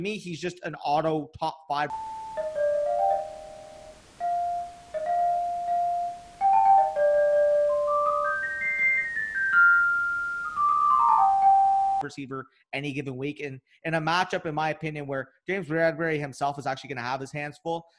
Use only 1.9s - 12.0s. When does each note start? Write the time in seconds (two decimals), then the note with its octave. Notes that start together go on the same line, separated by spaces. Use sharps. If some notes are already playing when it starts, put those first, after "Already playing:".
Already playing: A5
2.37 D#5
2.56 D5
2.74 D#5
2.86 F5
2.99 G5
3.11 D#5
4.20 F5
4.94 D#5
5.06 F5
5.19 F5
5.30 F5
5.68 F5
6.41 G5
6.53 A5
6.65 G5
6.78 D#5
6.96 D5
7.14 D5
7.33 D5
7.51 D5
7.69 C6
7.87 D6
8.06 D#6
8.24 G6
8.43 A#6
8.61 C7
8.79 C7
8.97 A#6
9.16 A6
9.35 G6
9.53 F6
10.45 D#6
10.56 D6
10.69 D#6
10.81 D6
10.90 C6
10.99 A#5
11.09 A5
11.18 G5
11.42 G5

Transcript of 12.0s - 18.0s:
receiver any given week. And in a matchup, in my opinion, where James Bradberry himself is actually going to have his hands full,